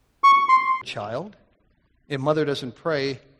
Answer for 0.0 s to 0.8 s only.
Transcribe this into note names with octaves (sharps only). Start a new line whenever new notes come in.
C#6
C6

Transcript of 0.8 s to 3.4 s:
child. If mother doesn't pray,